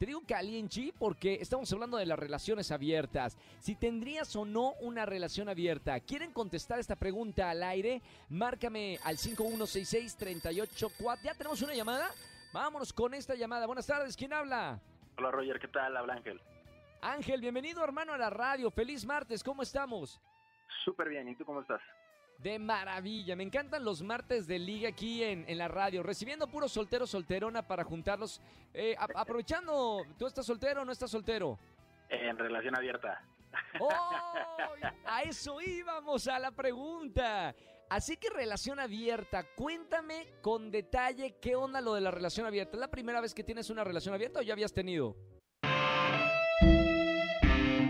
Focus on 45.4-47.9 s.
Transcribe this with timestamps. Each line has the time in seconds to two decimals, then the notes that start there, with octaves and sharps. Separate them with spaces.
45.64 D3 C5
46.14 E5
46.61 F3 E4
47.43 C3 D4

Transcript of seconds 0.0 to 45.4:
Te digo Calienchi porque estamos hablando de las relaciones abiertas. Si tendrías o no una relación abierta. ¿Quieren contestar esta pregunta al aire? Márcame al 5166-38. ¿Ya tenemos una llamada? Vámonos con esta llamada. Buenas tardes, ¿quién habla? Hola Roger, ¿qué tal? Habla Ángel. Ángel, bienvenido hermano a la radio. Feliz martes, ¿cómo estamos? Súper bien, ¿y tú cómo estás? De maravilla, me encantan los martes de liga aquí en, en la radio, recibiendo puro soltero solterona para juntarlos. Eh, a- aprovechando, ¿tú estás soltero o no estás soltero? En relación abierta. ¡Oh! A eso íbamos a la pregunta. Así que relación abierta, cuéntame con detalle qué onda lo de la relación abierta. ¿Es la primera vez que tienes una relación abierta o ya habías tenido?